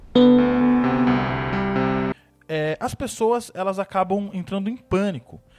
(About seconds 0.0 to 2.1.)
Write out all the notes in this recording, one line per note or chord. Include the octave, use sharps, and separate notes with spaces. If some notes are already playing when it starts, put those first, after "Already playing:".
D3 B3
D2
D2
C3
C2
C2
G3
C3